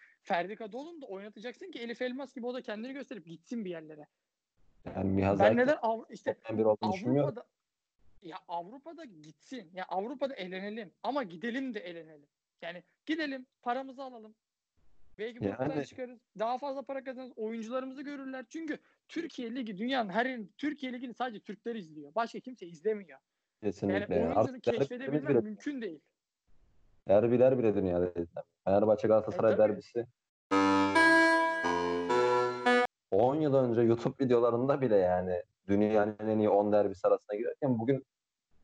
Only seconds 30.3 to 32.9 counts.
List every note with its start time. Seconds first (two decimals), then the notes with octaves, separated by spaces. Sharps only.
30.51 G2
30.95 E4
31.63 F2
32.09 B2
32.66 B3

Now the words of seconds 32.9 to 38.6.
10 yıl önce YouTube videolarında bile yani dünyanın en iyi 10 derbisi arasına girerken bugün